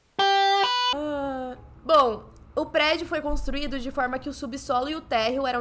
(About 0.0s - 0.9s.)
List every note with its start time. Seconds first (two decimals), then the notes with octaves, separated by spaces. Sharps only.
0.19 G4
0.64 B4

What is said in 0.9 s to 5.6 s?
uh, bom, o prédio foi construído de forma que o subsolo e o térreo eram